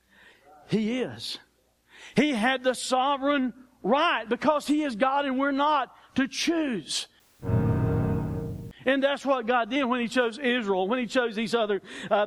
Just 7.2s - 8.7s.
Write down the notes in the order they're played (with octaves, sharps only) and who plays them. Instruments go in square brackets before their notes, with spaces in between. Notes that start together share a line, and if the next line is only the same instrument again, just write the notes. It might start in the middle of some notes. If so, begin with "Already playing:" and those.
[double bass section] F1 A#1 F#2 A2 C3 D#3